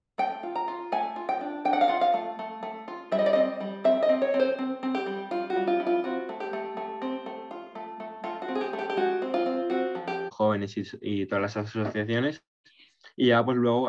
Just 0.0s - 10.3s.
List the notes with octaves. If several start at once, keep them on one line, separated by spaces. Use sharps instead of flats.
A3 G5
F4
A#5
F4
A3 G#5
F4
G5
D4
D4 G5
F#5
F5
F4 F#5
F5
A3
A3
A3
F4
G3 E5
D#5
D5
C4 D#5
G3
C4 E5
D#5
C4
C#5
C4
C5
C4
C4
G4
G3
G3 F4
F#4
G3
F4
E4
F4
C4 F#4
A3
G4
A3
A3
C4
A3
F4
A3
A3
A3 F4
F#4
C4
G#4
G4
A3
G4
G4
G#3 F#4
C4
F4
C4
C4 F#4
F3
G4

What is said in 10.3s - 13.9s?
jóvenes y todas las asociaciones y ya pues luego